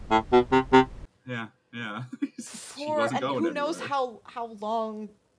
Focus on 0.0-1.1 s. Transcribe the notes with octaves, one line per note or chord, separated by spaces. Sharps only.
A2
B2
C3
C3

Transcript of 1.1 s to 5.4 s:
Yeah, yeah. she For and who knows anywhere. how how long